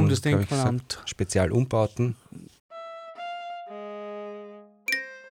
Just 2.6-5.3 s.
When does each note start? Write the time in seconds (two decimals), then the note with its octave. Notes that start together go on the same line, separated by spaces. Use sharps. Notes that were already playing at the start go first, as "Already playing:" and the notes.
2.72 E5
3.16 F5
3.68 G#3
4.88 C5 A#6 D7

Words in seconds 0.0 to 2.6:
Bundesdenkmalamt. Gesagt, Spezialumbauten.